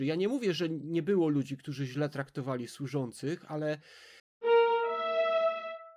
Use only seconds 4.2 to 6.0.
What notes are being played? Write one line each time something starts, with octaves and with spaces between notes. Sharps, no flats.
A#4
E5